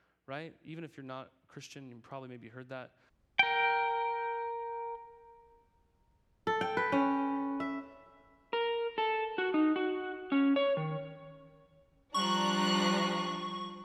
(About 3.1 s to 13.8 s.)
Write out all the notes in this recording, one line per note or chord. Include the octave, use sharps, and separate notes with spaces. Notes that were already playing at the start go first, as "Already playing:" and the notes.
A#4 G5
A4
G5
B4
C#4
E5
A#4
A4
F#4
D#4
F#4
C#4
C#5
D#3
F3 G3 D4 A#5 C#6 F#6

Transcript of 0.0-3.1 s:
Right? Even if you're not Christian, you probably maybe heard that